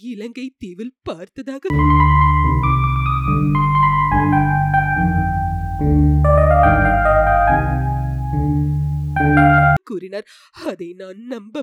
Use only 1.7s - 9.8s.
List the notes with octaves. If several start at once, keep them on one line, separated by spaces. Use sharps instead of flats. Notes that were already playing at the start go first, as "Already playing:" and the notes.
Already playing: D2 D3 B5
C6
C6
B5
C6
C2 C3 D#3
D6
D6
D6
D#6
G1 G2 D3
C6
C6
B5
G1 G2 D3 G#5
G5
G5
G1 F2 D#3
D2 D3
D5
D#5
F5
G#1 G2 D#3 G5
F5
D#5
G5
C2 C3 D#3 G#5
D#2 D3
D#2 D3 G5
F5
F5